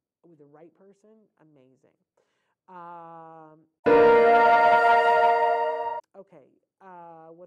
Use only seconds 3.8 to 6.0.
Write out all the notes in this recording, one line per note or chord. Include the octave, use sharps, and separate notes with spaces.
A#3 D4 B4 D#5 F5 A#5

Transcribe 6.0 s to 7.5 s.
okay, uh, what